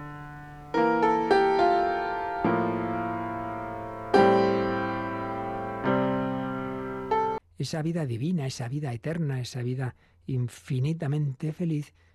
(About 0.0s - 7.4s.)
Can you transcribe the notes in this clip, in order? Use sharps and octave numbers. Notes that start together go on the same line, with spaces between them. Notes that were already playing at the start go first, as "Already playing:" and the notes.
Already playing: D3
E3 A#3 A#4
A4
G4
F4
A2 F3 A#3
A2 G3 C4 G4
C3 G3 C4
A4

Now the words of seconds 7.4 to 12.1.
esa vida divina, esa vida eterna, esa vida infinitamente feliz,